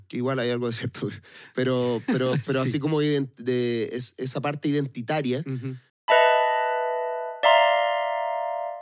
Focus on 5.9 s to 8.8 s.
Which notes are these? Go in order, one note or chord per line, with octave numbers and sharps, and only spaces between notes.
B4 D#5 E5 A5 B5
D5 E5 F5 A#5 C6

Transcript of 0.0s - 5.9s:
Que igual hay algo de cierto. Pero, pero, pero Sí. así como de, es- esa parte identitaria Ujú.